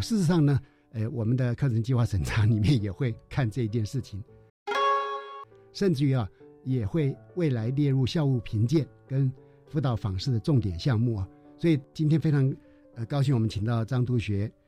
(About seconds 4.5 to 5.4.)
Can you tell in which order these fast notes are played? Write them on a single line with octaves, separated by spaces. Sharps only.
G#4 A#4 C#5